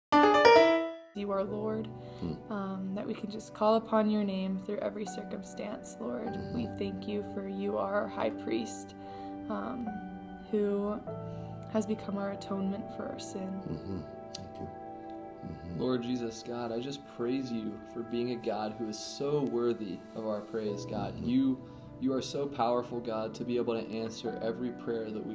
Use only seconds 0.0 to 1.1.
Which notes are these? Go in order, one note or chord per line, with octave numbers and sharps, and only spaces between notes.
D4
G#4
D5
A#4
E4